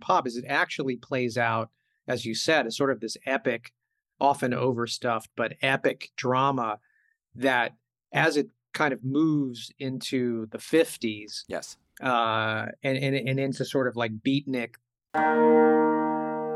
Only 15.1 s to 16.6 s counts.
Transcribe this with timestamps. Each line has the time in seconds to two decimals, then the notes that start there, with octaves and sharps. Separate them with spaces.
15.14 D#3 A#3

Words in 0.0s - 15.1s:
pop is it actually plays out as you said as sort of this epic often overstuffed but epic drama that as it kind of moves into the 50s Yes. uh, and, and and into sort of like beatnik